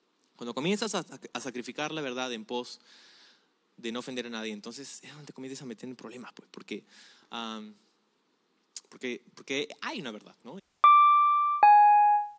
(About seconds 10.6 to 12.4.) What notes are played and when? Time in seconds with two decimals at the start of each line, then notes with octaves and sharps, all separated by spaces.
10.84 D6
11.63 G#5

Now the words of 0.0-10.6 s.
Cuando comienzas a, a sacrificar la verdad en pos de no ofender a nadie, entonces es donde te comienzas a meter en problemas, pues, porque, porque, porque hay una verdad, ¿no?